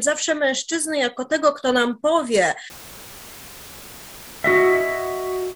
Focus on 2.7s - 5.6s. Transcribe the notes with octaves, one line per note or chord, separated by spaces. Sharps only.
F#4 D#5 E5